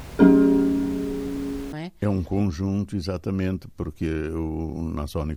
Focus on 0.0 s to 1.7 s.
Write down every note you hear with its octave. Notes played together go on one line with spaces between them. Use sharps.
F#3 A3 C#4 G#4